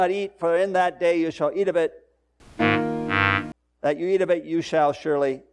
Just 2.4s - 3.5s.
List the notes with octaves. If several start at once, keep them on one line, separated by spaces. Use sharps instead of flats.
G#2 D#3 A#3 F4 A#4
G2